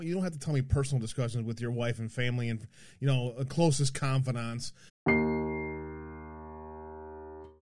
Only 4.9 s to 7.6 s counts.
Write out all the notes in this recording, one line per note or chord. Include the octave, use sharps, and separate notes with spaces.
D#2 C7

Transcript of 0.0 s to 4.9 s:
You don't have to tell me personal discussions with your wife and family and you know closest confidants,